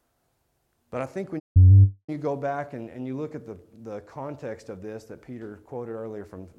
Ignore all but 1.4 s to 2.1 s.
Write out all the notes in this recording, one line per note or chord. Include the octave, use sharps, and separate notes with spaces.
F#2
G2